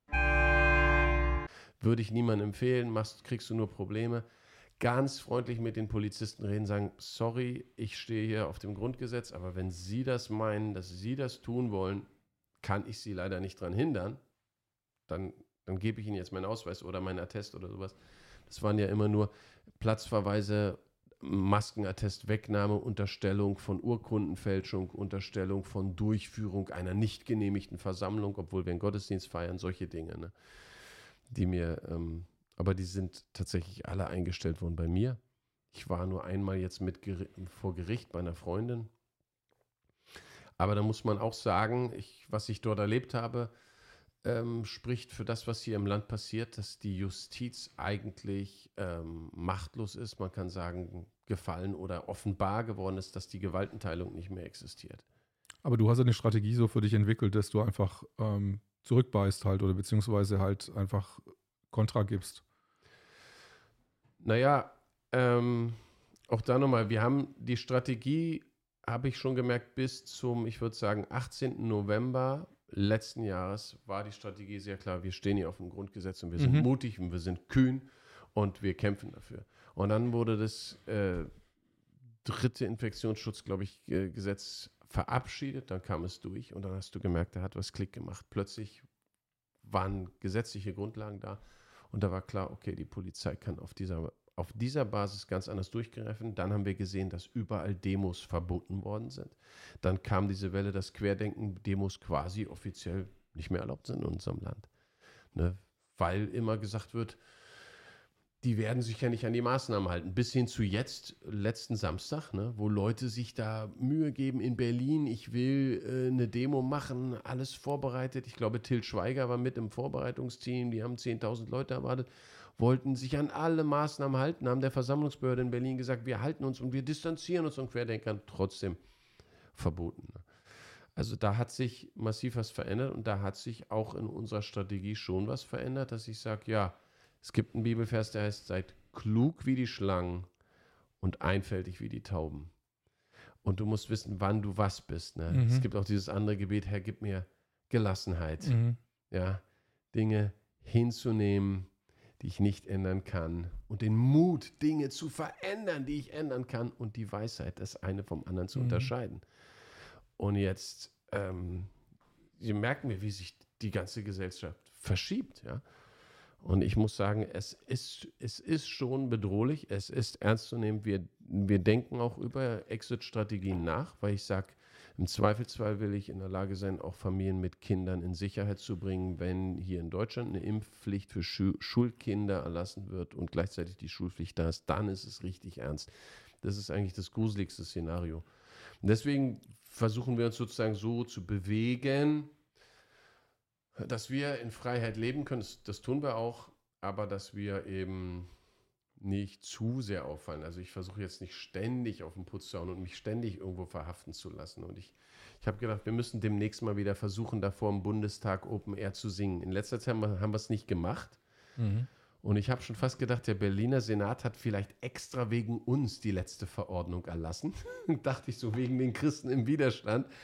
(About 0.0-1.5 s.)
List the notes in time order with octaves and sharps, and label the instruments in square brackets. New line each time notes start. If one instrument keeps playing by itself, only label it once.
[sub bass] B1 [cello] D3 F4 [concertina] G5 G#5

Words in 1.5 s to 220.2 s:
Würde ich niemandem empfehlen, machst, kriegst du nur Probleme. Ganz freundlich mit den Polizisten reden, sagen, sorry, ich stehe hier auf dem Grundgesetz, aber wenn Sie das meinen, dass Sie das tun wollen, kann ich Sie leider nicht daran hindern. Dann, dann gebe ich Ihnen jetzt meinen Ausweis oder meinen Attest oder sowas. Das waren ja immer nur Platzverweise, Maskenattest, Wegnahme, Unterstellung von Urkundenfälschung, Unterstellung von Durchführung einer nicht genehmigten Versammlung, obwohl wir einen Gottesdienst feiern, solche Dinge, ne? die mir, ähm, aber die sind tatsächlich alle eingestellt worden bei mir. Ich war nur einmal jetzt mit vor Gericht bei einer Freundin. Aber da muss man auch sagen, ich, was ich dort erlebt habe, ähm, spricht für das, was hier im Land passiert, dass die Justiz eigentlich ähm, machtlos ist. Man kann sagen, gefallen oder offenbar geworden ist, dass die Gewaltenteilung nicht mehr existiert. Aber du hast eine Strategie so für dich entwickelt, dass du einfach ähm, zurückbeißt halt oder beziehungsweise halt einfach Kontra gibst. Naja, ähm, auch da nochmal, wir haben die Strategie, habe ich schon gemerkt, bis zum, ich würde sagen, 18. November letzten Jahres war die Strategie sehr klar. Wir stehen hier auf dem Grundgesetz und wir sind mhm. mutig und wir sind kühn und wir kämpfen dafür. Und dann wurde das äh, dritte Infektionsschutz, glaube ich, äh, Gesetz verabschiedet. Dann kam es durch und dann hast du gemerkt, da hat was Klick gemacht. Plötzlich waren gesetzliche Grundlagen da und da war klar, okay, die Polizei kann auf dieser auf dieser Basis ganz anders durchgreifen. Dann haben wir gesehen, dass überall Demos verboten worden sind. Dann kam diese Welle, dass Querdenken-Demos quasi offiziell nicht mehr erlaubt sind in unserem Land. Ne? Weil immer gesagt wird, die werden sich ja nicht an die Maßnahmen halten. Bis hin zu jetzt, letzten Samstag, ne, wo Leute sich da Mühe geben in Berlin. Ich will äh, eine Demo machen, alles vorbereitet. Ich glaube, Till Schweiger war mit im Vorbereitungsteam. Die haben 10.000 Leute erwartet wollten sich an alle Maßnahmen halten, haben der Versammlungsbehörde in Berlin gesagt, wir halten uns und wir distanzieren uns von Querdenkern, trotzdem verboten. Also da hat sich massiv was verändert und da hat sich auch in unserer Strategie schon was verändert, dass ich sage, ja, es gibt einen Bibelvers, der heißt, seid klug wie die Schlangen und einfältig wie die Tauben. Und du musst wissen, wann du was bist. Ne? Mhm. Es gibt auch dieses andere Gebet, Herr, gib mir Gelassenheit. Mhm. Ja, Dinge hinzunehmen, die ich nicht ändern kann und den Mut, Dinge zu verändern, die ich ändern kann und die Weisheit, das eine vom anderen zu mhm. unterscheiden. Und jetzt ähm, merken wir, wie sich die ganze Gesellschaft verschiebt, ja. Und ich muss sagen, es ist, es ist schon bedrohlich, es ist ernst zu nehmen. Wir, wir denken auch über Exit-Strategien nach, weil ich sage, im Zweifelsfall will ich in der Lage sein, auch Familien mit Kindern in Sicherheit zu bringen, wenn hier in Deutschland eine Impfpflicht für Schu Schulkinder erlassen wird und gleichzeitig die Schulpflicht da ist, dann ist es richtig ernst. Das ist eigentlich das gruseligste Szenario. Und deswegen versuchen wir uns sozusagen so zu bewegen, dass wir in Freiheit leben können, das, das, tun wir auch, aber dass wir eben nicht zu sehr auffallen. Also ich versuche jetzt nicht ständig auf den Putz zu hauen und mich ständig irgendwo verhaften zu lassen. Und ich, ich habe gedacht, wir müssen demnächst mal wieder versuchen, da vor dem Bundestag Open Air zu singen. In letzter Zeit haben wir es nicht gemacht. Mhm. Und ich habe schon fast gedacht, der Berliner Senat hat vielleicht extra wegen uns die letzte Verordnung erlassen. Dachte ich so wegen den Christen im Widerstand,